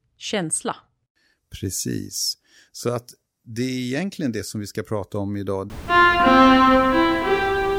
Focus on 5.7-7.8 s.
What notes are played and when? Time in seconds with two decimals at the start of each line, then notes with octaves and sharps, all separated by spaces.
5.89 F4
6.22 C4
6.91 E4
7.24 G4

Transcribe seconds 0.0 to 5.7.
känsla. Precis. Så att det är egentligen det som vi ska prata om idag.